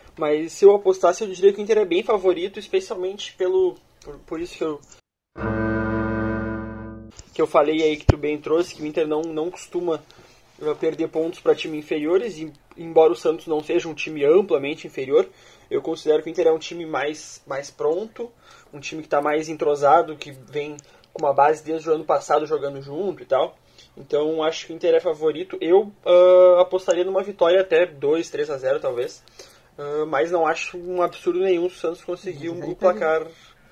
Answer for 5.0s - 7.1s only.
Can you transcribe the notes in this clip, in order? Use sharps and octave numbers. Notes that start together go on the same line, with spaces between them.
C2 A2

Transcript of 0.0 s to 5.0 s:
Mas se eu apostasse, eu diria que o Inter é bem favorito, especialmente pelo por, por isso que eu,